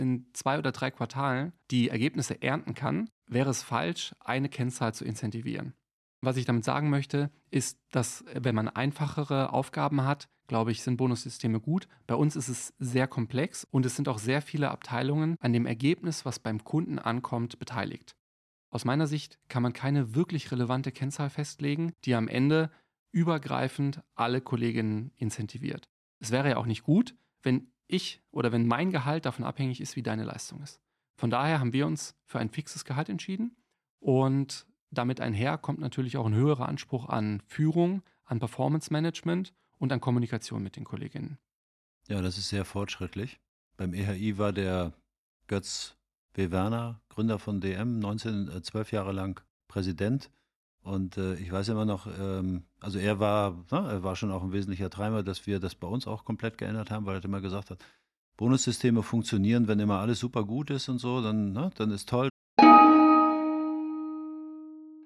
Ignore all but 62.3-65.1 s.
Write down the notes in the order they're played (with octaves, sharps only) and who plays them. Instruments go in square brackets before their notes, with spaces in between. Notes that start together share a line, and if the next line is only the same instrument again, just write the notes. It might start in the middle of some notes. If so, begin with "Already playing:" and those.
[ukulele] D#4 G#5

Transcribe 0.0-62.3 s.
in zwei oder drei Quartalen die Ergebnisse ernten kann, wäre es falsch, eine Kennzahl zu incentivieren. Was ich damit sagen möchte, ist, dass wenn man einfachere Aufgaben hat, glaube ich, sind Bonussysteme gut. Bei uns ist es sehr komplex und es sind auch sehr viele Abteilungen an dem Ergebnis, was beim Kunden ankommt, beteiligt. Aus meiner Sicht kann man keine wirklich relevante Kennzahl festlegen, die am Ende übergreifend alle Kolleginnen incentiviert. Es wäre ja auch nicht gut, wenn ich oder wenn mein Gehalt davon abhängig ist, wie deine Leistung ist. Von daher haben wir uns für ein fixes Gehalt entschieden und damit einher kommt natürlich auch ein höherer Anspruch an Führung, an Performance Management und an Kommunikation mit den Kolleginnen. Ja, das ist sehr fortschrittlich. Beim EHI war der Götz W. Werner, Gründer von DM, 19, äh, 12 Jahre lang Präsident. Und äh, ich weiß immer noch, ähm, also er war, na, er war schon auch ein wesentlicher Treiber, dass wir das bei uns auch komplett geändert haben, weil er immer gesagt hat, Bonussysteme funktionieren, wenn immer alles super gut ist und so, dann, na, dann ist toll,